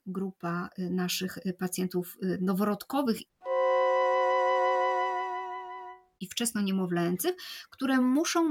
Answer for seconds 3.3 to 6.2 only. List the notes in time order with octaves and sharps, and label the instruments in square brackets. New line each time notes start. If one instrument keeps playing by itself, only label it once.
[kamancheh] F#4 B5 [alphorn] C5